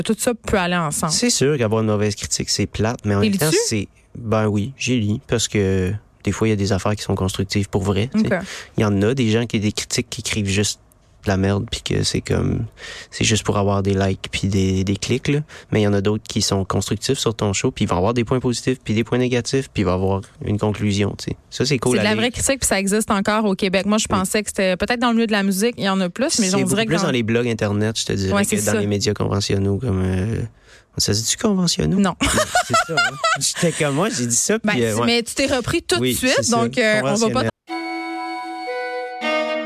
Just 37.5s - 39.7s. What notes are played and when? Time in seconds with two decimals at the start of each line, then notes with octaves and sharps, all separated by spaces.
37.69 E4 F#5
38.67 B4
39.21 A#3 D#4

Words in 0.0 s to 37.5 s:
Tout ça peut aller ensemble. C'est sûr qu'avoir une mauvaise critique, c'est plate, mais en même temps, c'est. Ben oui, j'ai lu parce que des fois, il y a des affaires qui sont constructives pour vrai. Il y en a des gens qui des critiques qui écrivent juste de la merde puis que c'est comme c'est juste pour avoir des likes puis des, des clics là. mais il y en a d'autres qui sont constructifs sur ton show puis ils vont avoir des points positifs puis des points négatifs puis il va avoir une conclusion tu sais ça c'est cool C'est de la vraie critique, puis ça existe encore au Québec. Moi, je Oui. pensais que c'était peut-être dans le milieu de la musique, il y en a plus, mais on dirait que plus dans- dans les blogs internet je te dirais Ouais, que dans ça. les médias conventionnels comme euh, ça se dit-tu conventionnels Non. c'est ça hein? j'étais comme moi j'ai dit ça Ben, puis euh, ouais. Mais tu t'es repris tout Oui, de suite, donc euh, on va pas Conventionnel.